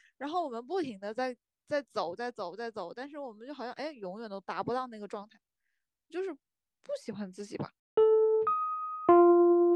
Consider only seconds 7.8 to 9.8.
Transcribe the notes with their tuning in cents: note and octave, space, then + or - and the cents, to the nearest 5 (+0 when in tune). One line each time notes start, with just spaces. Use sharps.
A4 -5
D#6 +10
F4 -10